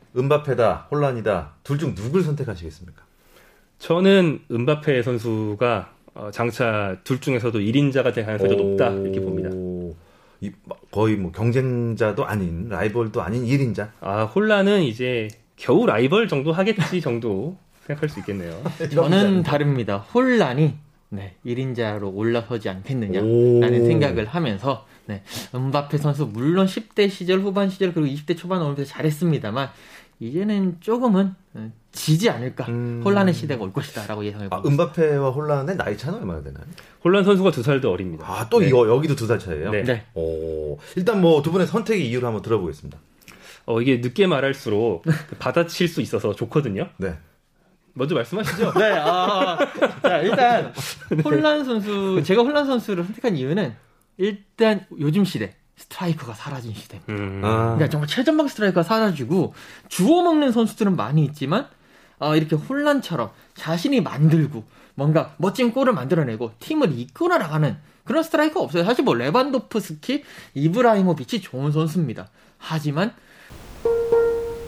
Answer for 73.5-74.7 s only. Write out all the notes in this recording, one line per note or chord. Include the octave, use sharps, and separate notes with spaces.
A#4
A#4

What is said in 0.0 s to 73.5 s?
은바페다, 혼란이다, 둘 중 누굴 선택하시겠습니까? 저는 은바페 선수가 어, 장차 둘 중에서도 1인자가 될 가능성이 더 높다 이렇게 봅니다. 오, 이, 거의 뭐 경쟁자도 아닌 라이벌도 아닌 1인자. 아 홀란은 이제 겨우 라이벌 정도 하겠지 정도 생각할 수 있겠네요. 저는 다릅니다. 혼란이 네, 1인자로 올라서지 않겠느냐라는 오. 생각을 하면서 네, 은바페 선수 물론 10대 시절 후반 시절 그리고 20대 초반 올면서 잘했습니다만 이제는 조금은 어, 지지 않을까 음. 혼란의 시대가 올 것이다라고 예상해 아, 봅니다. 은바페와 홀란의 나이 차는 얼마나 되나요? 홀란 선수가 두 살 더 어립니다. 아, 또 네. 이거 여기도 두 살 차이예요? 네. 네. 오. 일단 뭐 두 분의 선택의 이유를 한번 들어보겠습니다. 어, 이게 늦게 말할수록 그 받아칠 수 있어서 좋거든요. 네. 먼저 말씀하시죠. 네, 아, 자, 일단, 혼란 선수, 제가 혼란 선수를 선택한 이유는, 일단, 요즘 시대, 스트라이커가 사라진 시대. 음. 아. 그러니까 정말 최전방 스트라이커가 사라지고, 주워 먹는 선수들은 많이 있지만, 어, 이렇게 홀란처럼 자신이 만들고, 뭔가 멋진 골을 만들어내고, 팀을 이끌어 나가는 그런 스트라이커가 없어요. 사실 뭐, 레반도프스키, 이브라히모비치 좋은 선수입니다. 하지만,